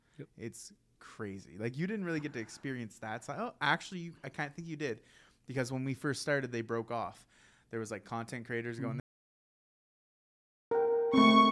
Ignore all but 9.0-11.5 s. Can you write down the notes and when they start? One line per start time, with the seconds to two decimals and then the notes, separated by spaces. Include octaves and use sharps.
10.71 A#4 G5
11.14 A3 C4 C#6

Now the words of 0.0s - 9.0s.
Yep. It's crazy. Like you didn't really get to experience that. So, oh, actually, you, I kind of think you did, because when we first started, they broke off. There was like content creators going Mhm.